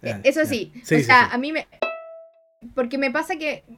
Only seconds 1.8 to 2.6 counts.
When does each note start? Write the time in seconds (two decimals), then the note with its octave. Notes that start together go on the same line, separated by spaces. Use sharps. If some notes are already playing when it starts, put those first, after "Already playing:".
1.82 E5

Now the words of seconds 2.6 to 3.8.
Porque me pasa que